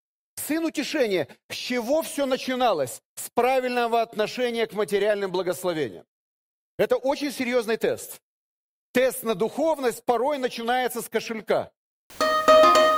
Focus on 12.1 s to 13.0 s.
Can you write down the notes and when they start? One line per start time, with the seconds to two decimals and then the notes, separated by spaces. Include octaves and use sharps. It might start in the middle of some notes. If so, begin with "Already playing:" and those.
12.21 D#5
12.48 D#5
12.63 F4
12.75 D#5